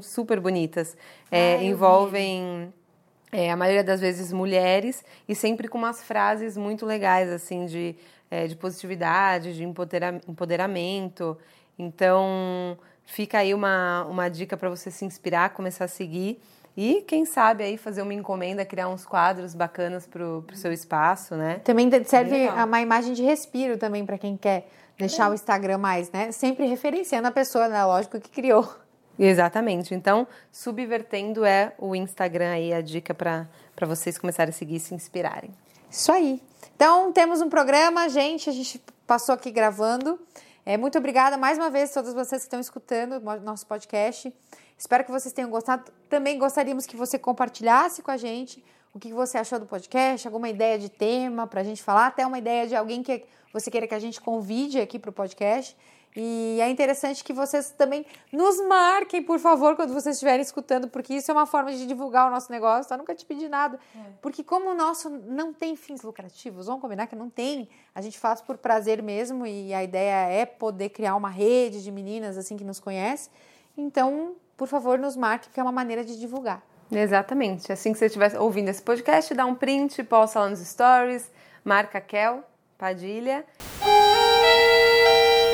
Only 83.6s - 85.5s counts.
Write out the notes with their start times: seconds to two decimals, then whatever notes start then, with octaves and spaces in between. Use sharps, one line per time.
83.82 G#4 G5
84.13 A#4
84.44 E5
85.06 G5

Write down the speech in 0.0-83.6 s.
super bonitas. É, ah, envolvem é, a maioria das vezes mulheres, e sempre com umas frases muito legais, assim, de, é, de positividade, de empoderamento. Então, fica aí uma, uma dica para você se inspirar, começar a seguir. E quem sabe aí fazer uma encomenda, criar uns quadros bacanas pro, pro seu espaço, né? Também serve uma imagem de respiro também para quem quer deixar é. o Instagram mais, né? Sempre referenciando a pessoa, né? Lógico que criou. Exatamente. Então, subvertendo é o Instagram aí, a dica para vocês começarem a seguir e se inspirarem. Isso aí. Então, temos um programa, gente, a gente passou aqui gravando. É, muito obrigada mais uma vez a todas vocês que estão escutando nosso podcast. Espero que vocês tenham gostado. Também gostaríamos que você compartilhasse com a gente o que você achou do podcast, alguma ideia de tema para a gente falar, até uma ideia de alguém que você queira que a gente convide aqui para o podcast. E é interessante que vocês também nos marquem, por favor, quando vocês estiverem escutando, porque isso é uma forma de divulgar o nosso negócio, tá? Nunca te pedi nada. É. Porque como o nosso não tem fins lucrativos, vamos combinar que não tem, a gente faz por prazer mesmo e a ideia é poder criar uma rede de meninas assim que nos conhece. Então, por favor, nos marque, que é uma maneira de divulgar. Exatamente. Assim que você estiver ouvindo esse podcast, dá um print, posta lá nos stories, marca Kel Padilha